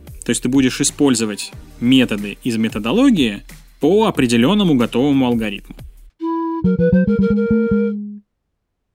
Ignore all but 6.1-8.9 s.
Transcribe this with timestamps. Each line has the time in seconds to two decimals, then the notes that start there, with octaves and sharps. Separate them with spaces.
6.20 E4
6.64 F#3 A#4
6.78 F3 B4
6.92 F#3 C5
7.07 G#3 A#4
7.19 G3 A#4
7.30 G#3
7.36 A#4
7.51 A3
7.71 G#3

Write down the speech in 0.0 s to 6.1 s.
То есть ты будешь использовать методы из методологии по определенному готовому алгоритму.